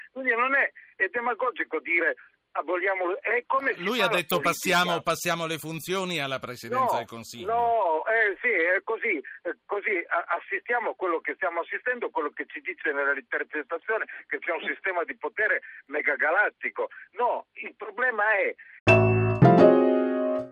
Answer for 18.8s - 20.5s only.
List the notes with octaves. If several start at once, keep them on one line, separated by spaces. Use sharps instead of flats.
A1 F#4 E5 E7
F3 G3 A3 E4 F5
C4 F4 F#4 G#4 C#5 D#5